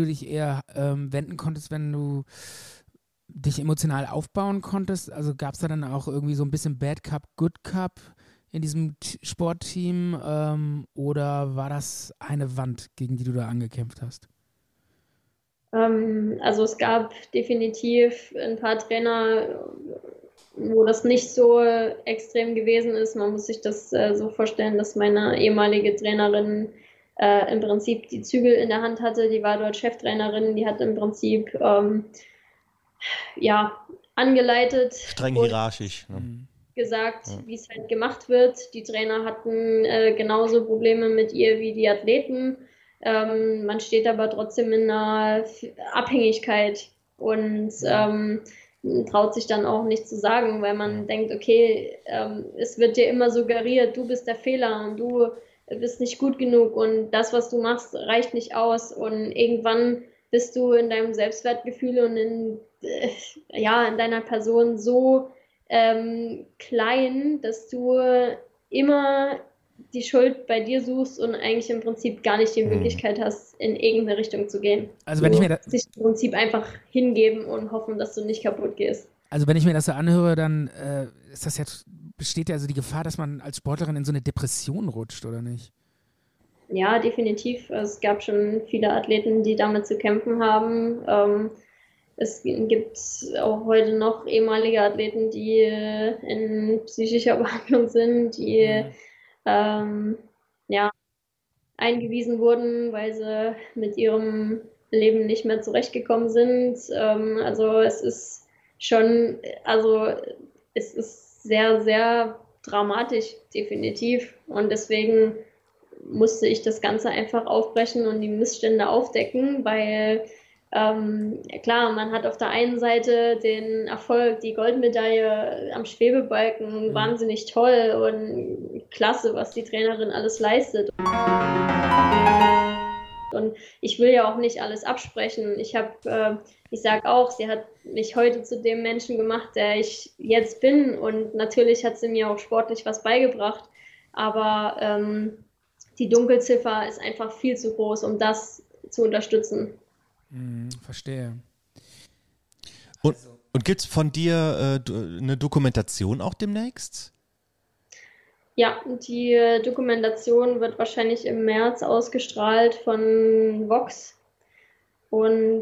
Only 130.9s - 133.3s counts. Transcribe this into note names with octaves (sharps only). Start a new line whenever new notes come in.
F#3
C#6
A#3
F#3
C#3
F#3
F2
F2
B5
F2
G#3 A#5
G#3 G#5
G#3 A#5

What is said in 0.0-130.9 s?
dich eher ähm, wenden konntest, wenn du dich emotional aufbauen konntest? Also gab es da dann auch irgendwie so ein bisschen Bad Cup, Good Cup in diesem T Sportteam ähm, oder war das eine Wand, gegen die du da angekämpft hast? Ähm, also es gab definitiv ein paar Trainer, wo das nicht so extrem gewesen ist. Man muss sich das äh, so vorstellen, dass meine ehemalige Trainerin äh, im Prinzip die Zügel in der Hand hatte. Die war dort Cheftrainerin, die hat im Prinzip ähm, ja angeleitet Streng hierarchisch. Ne? Mhm. gesagt, wie es halt gemacht wird. Die Trainer hatten äh, genauso Probleme mit ihr wie die Athleten. Ähm, man steht aber trotzdem in einer F- Abhängigkeit und ähm, traut sich dann auch nicht zu sagen, weil man denkt, okay, ähm, es wird dir immer suggeriert, du bist der Fehler und du bist nicht gut genug und das, was du machst, reicht nicht aus und irgendwann bist du in deinem Selbstwertgefühl und in, äh, ja, in deiner Person so ähm, klein, dass du immer die Schuld bei dir suchst und eigentlich im Prinzip gar nicht die Mhm. Möglichkeit hast, in irgendeine Richtung zu gehen. Also wenn ich mir das, Sich im Prinzip einfach hingeben und hoffen, dass du nicht kaputt gehst. also wenn ich mir das so anhöre, dann äh, ist das jetzt besteht ja also die Gefahr, dass man als Sportlerin in so eine Depression rutscht, oder nicht? Ja, definitiv. Es gab schon viele Athleten, die damit zu kämpfen haben. Ähm, es gibt auch heute noch ehemalige Athleten, die äh, in psychischer Behandlung sind, die Mhm. Ähm, ja eingewiesen wurden, weil sie mit ihrem Leben nicht mehr zurechtgekommen sind. Ähm, also es ist schon, also es ist sehr, sehr dramatisch, definitiv. Und deswegen musste ich das Ganze einfach aufbrechen und die Missstände aufdecken, weil ähm, klar, man hat auf der einen Seite den Erfolg, die Goldmedaille am Schwebebalken, mhm. wahnsinnig toll und klasse, was die Trainerin alles leistet.